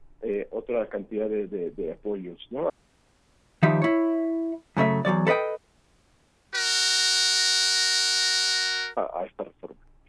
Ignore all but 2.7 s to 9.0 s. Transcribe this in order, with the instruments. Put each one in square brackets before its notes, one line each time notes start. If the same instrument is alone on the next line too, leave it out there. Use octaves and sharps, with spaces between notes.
[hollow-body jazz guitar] D#3 F3 G3 D#4 E5
E4 C#5
F#2 C#3 A3 E5
E2 G2 F#3 D5
A4 B4 C#5 D#5 G5
[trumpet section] F#4 A#4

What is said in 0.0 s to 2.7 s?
eh, otra cantidad de, de, apoyos ¿no?